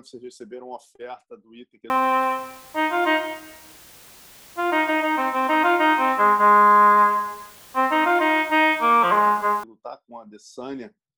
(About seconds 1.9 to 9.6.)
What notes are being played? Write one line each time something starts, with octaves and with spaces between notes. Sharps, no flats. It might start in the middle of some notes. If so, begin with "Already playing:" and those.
Already playing: C4
D#4
F4
D#4
F4
D#4
D#4
D#4
C4
C4
D#4
F4
D#4
C4
G#3
G#3
C4
D#4
F4
D#4
D#4
A#3
F3
G#3
G#3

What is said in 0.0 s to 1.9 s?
vocês receberam uma oferta do Itaker